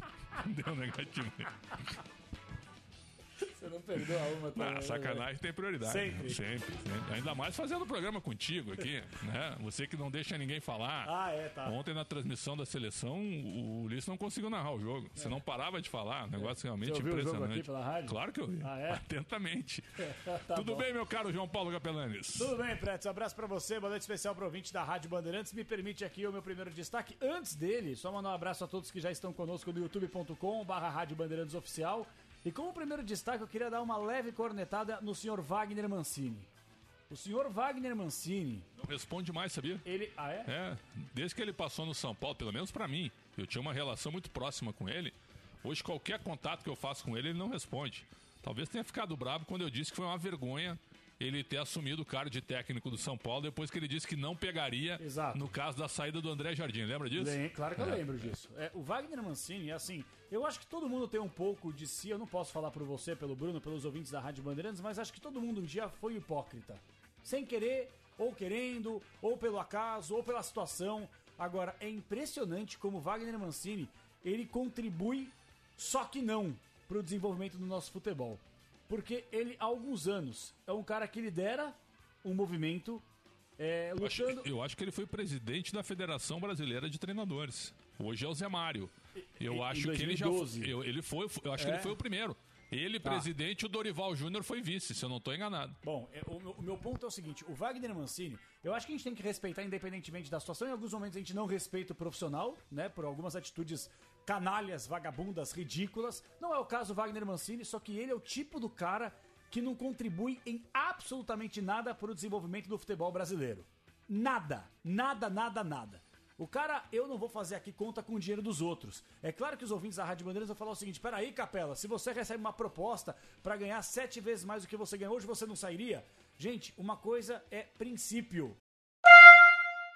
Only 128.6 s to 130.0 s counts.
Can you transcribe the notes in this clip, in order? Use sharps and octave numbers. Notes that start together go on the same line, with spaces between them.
F5